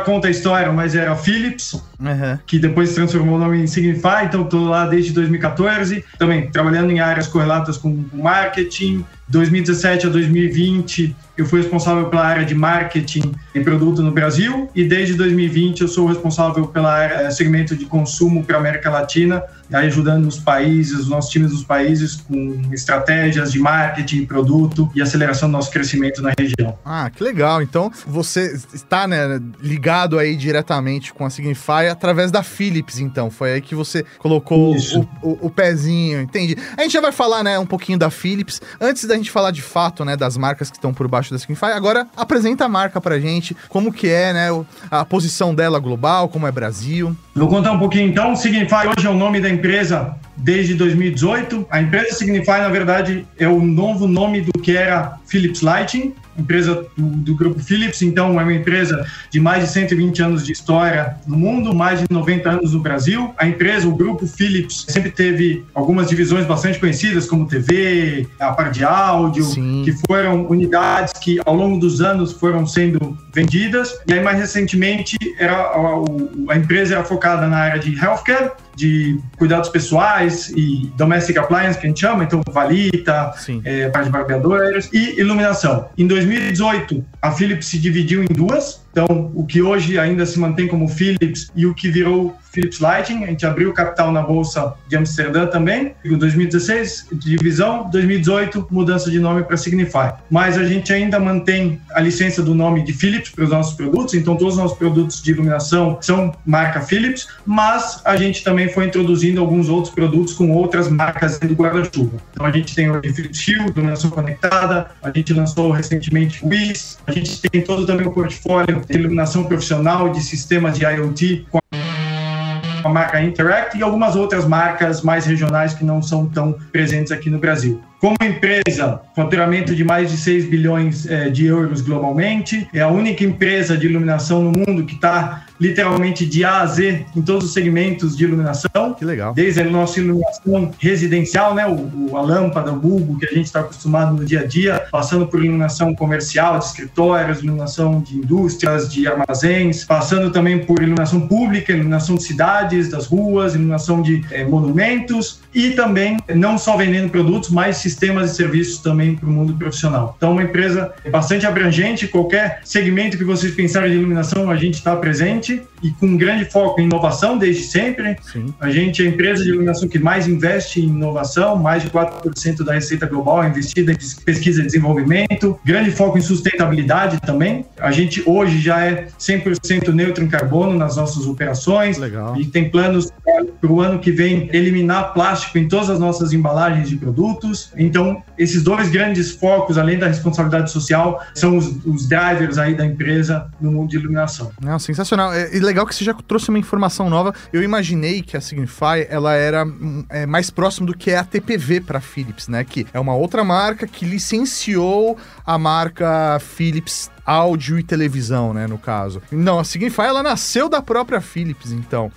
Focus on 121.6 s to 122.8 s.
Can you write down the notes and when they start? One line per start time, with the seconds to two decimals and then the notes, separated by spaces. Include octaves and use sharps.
121.73 D3
121.83 E3
121.93 D#3
122.63 E3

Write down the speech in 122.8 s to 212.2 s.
a marca Interact e algumas outras marcas mais regionais que não são tão presentes aqui no Brasil. Como empresa, faturamento de mais de 6 bilhões é, de euros globalmente, é a única empresa de iluminação no mundo que está literalmente de A a Z em todos os segmentos de iluminação. Que legal. Desde a nossa iluminação residencial, né, o, a lâmpada, o bulbo que a gente está acostumado no dia a dia, passando por iluminação comercial, de escritórios, iluminação de indústrias, de armazéns, passando também por iluminação pública, iluminação de cidades, das ruas, iluminação de é, monumentos e também não só vendendo produtos, mas sistemas e serviços também para o mundo profissional. Então, uma empresa bastante abrangente, qualquer segmento que vocês pensarem de iluminação, a gente está presente e com grande foco em inovação desde sempre. Sim. A gente é a empresa de iluminação que mais investe em inovação, mais de 4% da receita global é investida em pesquisa e desenvolvimento, grande foco em sustentabilidade também. A gente hoje já é 100% neutro em carbono nas nossas operações. Legal. E tem planos para o ano que vem eliminar plástico em todas as nossas embalagens de produtos. Então, esses dois grandes focos, além da responsabilidade social, são os, os drivers aí da empresa no mundo de iluminação. Não, sensacional. É, e legal que você já trouxe uma informação nova. Eu imaginei que a Signify ela era é, mais próximo do que é a TPV para Philips, né? Que é uma outra marca que licenciou a marca Philips áudio e televisão, né, no caso. Não, a Signify, ela nasceu da própria Philips, então.